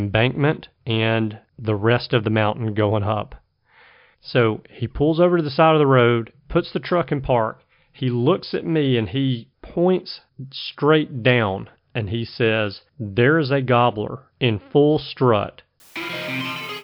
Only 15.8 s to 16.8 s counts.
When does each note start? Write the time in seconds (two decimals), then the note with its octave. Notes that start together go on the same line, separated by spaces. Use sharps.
15.97 E3 F3
16.10 F3 D#4
16.28 C3
16.41 A5 C6
16.57 A4
16.69 G#4